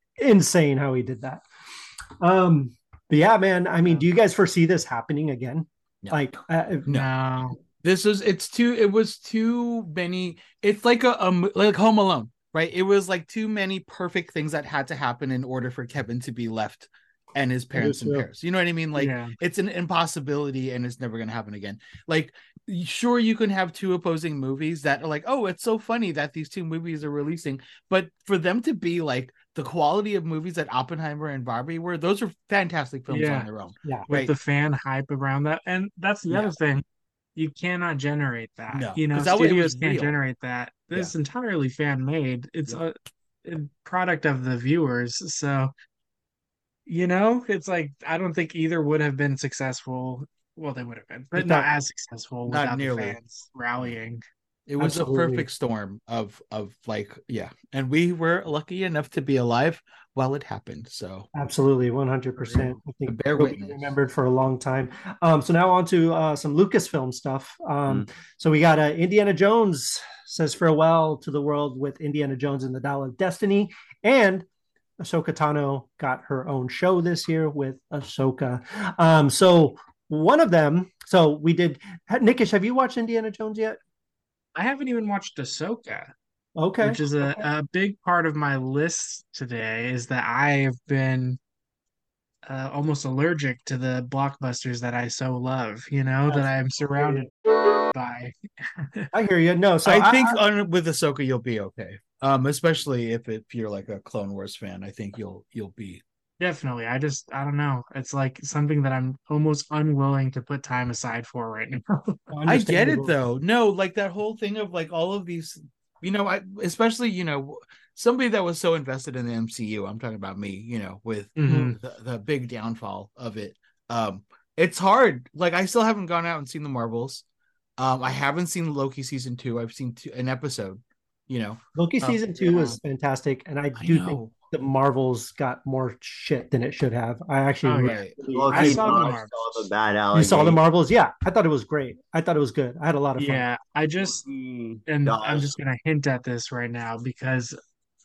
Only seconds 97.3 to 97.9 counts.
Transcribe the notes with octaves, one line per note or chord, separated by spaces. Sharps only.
A3 D4 F#4 A4 B4
G#4